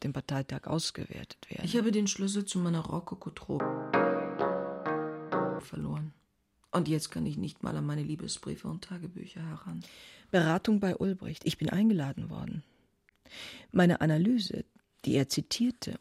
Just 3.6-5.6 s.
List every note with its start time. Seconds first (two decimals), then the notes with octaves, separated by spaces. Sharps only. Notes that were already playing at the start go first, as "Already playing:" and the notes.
Already playing: C3 D#3 G#3 C4
3.94 C#2 C#3 F#3 A#3 D#4
4.39 C#2 C#3 F#3
4.86 D#3 A#3 D#4
5.32 C#2 C3 D#3 F#3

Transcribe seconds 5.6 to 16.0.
verloren. Und jetzt kann ich nicht mal an meine Liebesbriefe und Tagebücher heran. Beratung bei Ulbricht. Ich bin eingeladen worden. Meine Analyse, die er zitierte